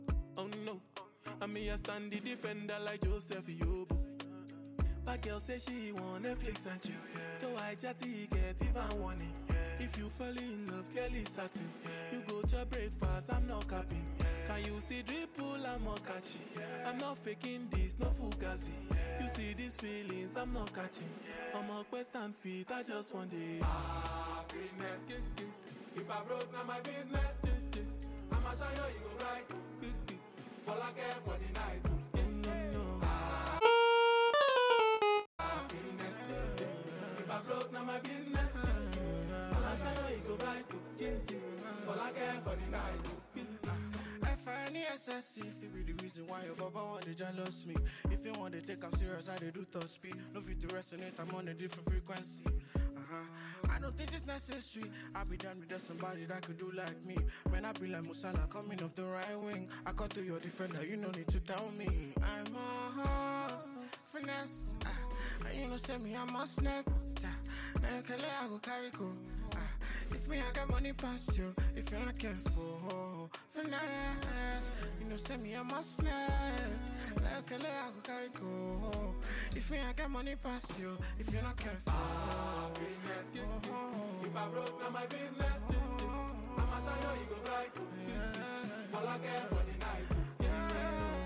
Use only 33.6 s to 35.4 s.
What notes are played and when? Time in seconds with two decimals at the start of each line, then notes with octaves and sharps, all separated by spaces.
33.61 A4
33.65 A#4
34.34 D5
34.41 C#5
34.48 C5
34.56 B4
34.70 A#4
34.79 A4
35.02 G#4